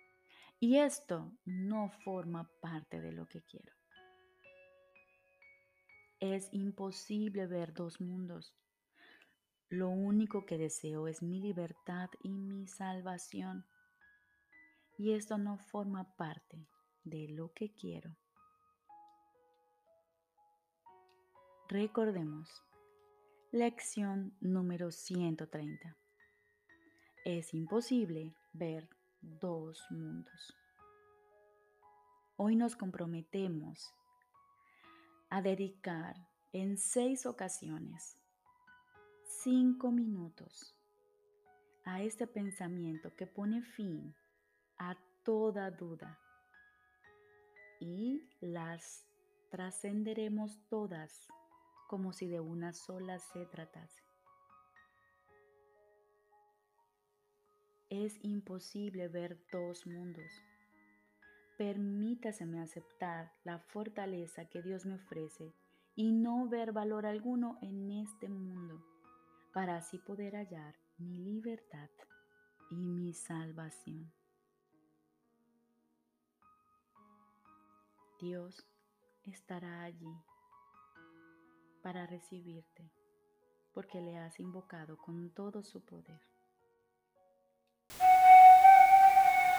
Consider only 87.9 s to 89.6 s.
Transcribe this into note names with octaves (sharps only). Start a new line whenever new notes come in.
F#5
F#5
G5
F#5
G5
G5
G5
F#5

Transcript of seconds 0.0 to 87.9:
Y esto no forma parte de lo que quiero. Es imposible ver dos mundos. Lo único que deseo es mi libertad y mi salvación. Y esto no forma parte de lo que quiero. Recordemos Lección número 130. Es imposible ver dos mundos. Hoy nos comprometemos a dedicar en seis ocasiones, cinco minutos, a este pensamiento que pone fin a toda duda y las trascenderemos todas como si de una sola se tratase. Es imposible ver dos mundos. Permítaseme aceptar la fortaleza que Dios me ofrece y no ver valor alguno en este mundo, para así poder hallar mi libertad y mi salvación. Dios estará allí para recibirte, porque le has invocado con todo su poder.